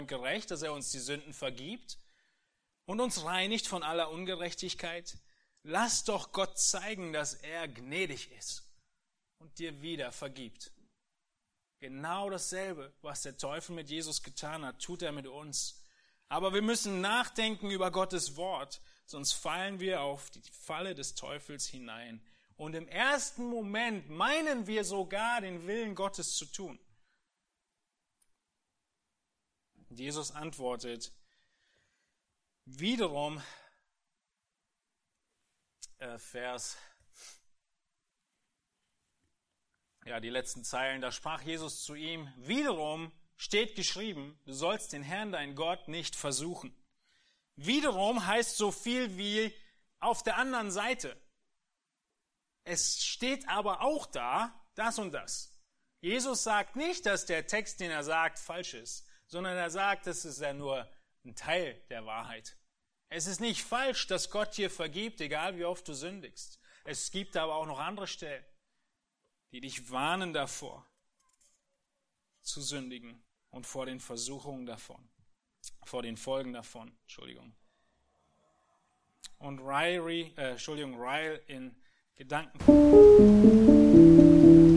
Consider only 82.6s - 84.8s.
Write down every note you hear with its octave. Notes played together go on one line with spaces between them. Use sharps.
D4
G#4
G#3
A3
D4
E3
D4
E3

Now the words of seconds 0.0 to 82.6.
und gerecht, dass er uns die Sünden vergibt und uns reinigt von aller Ungerechtigkeit? Lass doch Gott zeigen, dass er gnädig ist und dir wieder vergibt. Genau dasselbe, was der Teufel mit Jesus getan hat, tut er mit uns. Aber wir müssen nachdenken über Gottes Wort, sonst fallen wir auf die Falle des Teufels hinein. Und im ersten Moment meinen wir sogar, den Willen Gottes zu tun. Jesus antwortet, wiederum, äh, Vers, ja, die letzten Zeilen, da sprach Jesus zu ihm, wiederum steht geschrieben, du sollst den Herrn, dein Gott, nicht versuchen. Wiederum heißt so viel wie auf der anderen Seite. Es steht aber auch da, das und das. Jesus sagt nicht, dass der Text, den er sagt, falsch ist, sondern er sagt, das ist ja nur ein Teil der Wahrheit. Es ist nicht falsch, dass Gott dir vergibt, egal wie oft du sündigst. Es gibt aber auch noch andere Stellen, die dich warnen davor, zu sündigen und vor den Versuchungen davon, vor den Folgen davon, Entschuldigung. Und Riley, äh, Entschuldigung, Ryle in Gedanken